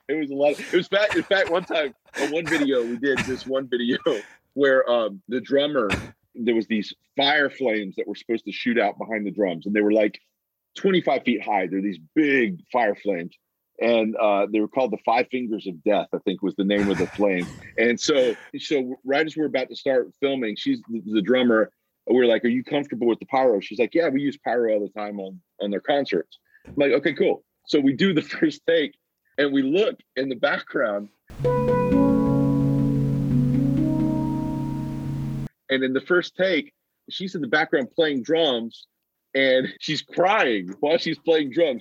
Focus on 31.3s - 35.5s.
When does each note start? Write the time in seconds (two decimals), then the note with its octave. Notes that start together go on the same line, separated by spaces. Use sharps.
31.39 C#3
31.45 B4
31.57 A3
31.68 B4
31.73 F#3
31.92 A3 C#4
32.09 A3
32.26 C#3
32.44 C#3
32.61 C#3
32.78 A3
32.96 C#3
33.13 F#3
33.31 C#3 B3
33.48 C#3
33.54 C#4
33.65 C#3
33.77 D#4
33.83 C#3
34.00 A3 D#4
34.17 C#3
34.35 C#3
34.53 C#3
34.70 A3
34.88 C#3
35.05 C#3
35.22 A3